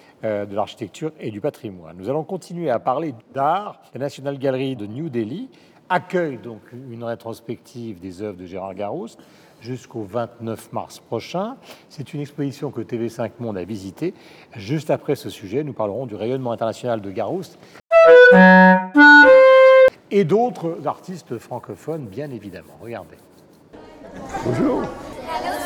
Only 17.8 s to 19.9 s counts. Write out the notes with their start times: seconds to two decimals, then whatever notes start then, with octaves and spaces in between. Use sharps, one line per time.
17.91 E5
18.06 B4
18.31 F#3
18.94 D4
19.24 C5